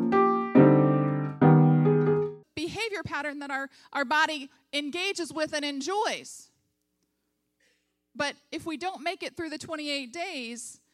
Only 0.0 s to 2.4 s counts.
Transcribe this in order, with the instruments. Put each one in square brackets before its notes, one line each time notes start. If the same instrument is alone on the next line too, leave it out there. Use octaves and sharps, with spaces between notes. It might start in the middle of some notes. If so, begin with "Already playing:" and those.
Already playing: [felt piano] F3 A#3 C#4
G4
D3 G3 C4 D#4
D#3 G3 B3
G#4
G#4